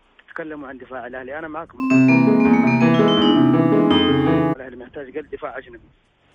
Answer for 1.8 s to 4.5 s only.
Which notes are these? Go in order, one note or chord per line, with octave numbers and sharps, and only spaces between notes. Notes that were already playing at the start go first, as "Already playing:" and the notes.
Already playing: C4
C3 C4
E3 A#3
G#3
A#3
E2
A3
C3 A#3
E3 B3
E4
G#3
D#4
E2 D4
C3
E3
G#3
F2 D#4
C#3
E3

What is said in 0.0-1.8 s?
تتكلموا عن دفاع الأهلي. أنا معكم.